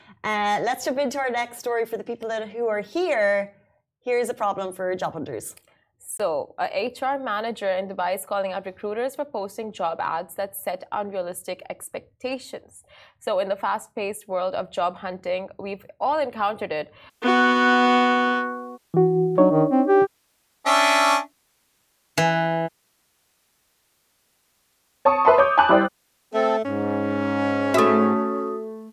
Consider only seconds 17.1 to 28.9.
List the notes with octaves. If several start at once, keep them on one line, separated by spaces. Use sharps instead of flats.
B3 F#4
E3 F#4
F#3 D4 D#4 C#5
D#3
C4
G4
C#4 D4 E5
E3
C#5 A5 C#6 D#6
B4 E5 A5 B5 C6
C#5 D6 D#6 G6
G#5 A5 B5 D6 F#6
G3 E4 C5 D5 G5
A3 C4 A4
G#2 C#4
A3 F#4 E5 D#6